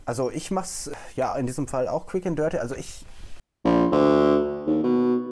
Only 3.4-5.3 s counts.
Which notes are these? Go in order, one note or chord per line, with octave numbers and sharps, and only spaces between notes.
A#1
D2
D#2
B2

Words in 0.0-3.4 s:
Also ich mach's ja in diesem Fall auch quick and dirty. Also ich